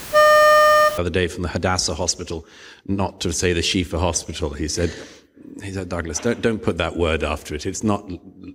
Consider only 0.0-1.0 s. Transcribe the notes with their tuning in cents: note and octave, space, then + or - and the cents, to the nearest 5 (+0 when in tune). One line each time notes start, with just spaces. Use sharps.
D#5 -45